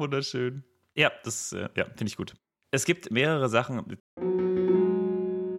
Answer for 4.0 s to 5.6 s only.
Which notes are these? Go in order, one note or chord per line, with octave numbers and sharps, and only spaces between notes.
F3
F#3
F#3
F#3
F#3
G#3